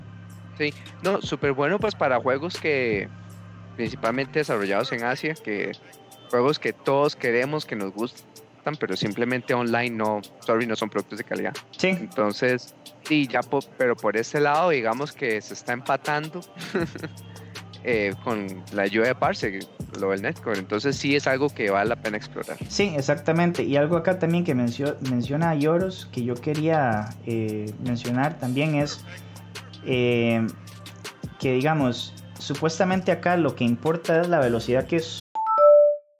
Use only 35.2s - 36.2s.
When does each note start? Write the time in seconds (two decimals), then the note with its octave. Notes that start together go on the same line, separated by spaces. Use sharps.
35.35 A5
35.47 E6
35.58 D5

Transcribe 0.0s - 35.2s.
Sí, no, súper bueno pues para juegos que principalmente desarrollados en Asia, que juegos que todos queremos, que nos gustan, pero simplemente online no, sorry, no son productos de calidad. Sí. Entonces, sí, ya, pero por ese lado, digamos que se está empatando eh, con la ayuda de Parse, lo del Netcore. Entonces, sí es algo que vale la pena explorar. Sí, exactamente. Y algo acá también que menciona Yoros, que yo quería eh, mencionar también es eh, que, digamos, supuestamente acá lo que importa es la velocidad que,